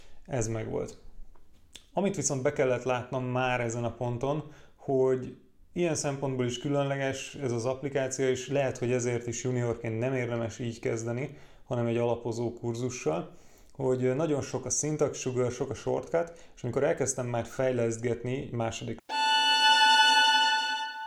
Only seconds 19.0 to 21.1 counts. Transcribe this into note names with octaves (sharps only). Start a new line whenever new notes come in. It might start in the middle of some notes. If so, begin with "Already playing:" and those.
A5 F#6